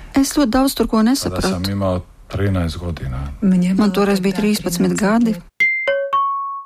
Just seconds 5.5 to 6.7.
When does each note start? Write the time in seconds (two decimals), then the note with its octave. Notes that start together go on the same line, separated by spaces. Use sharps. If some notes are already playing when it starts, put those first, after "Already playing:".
5.60 C7
5.88 C#5
6.13 C#6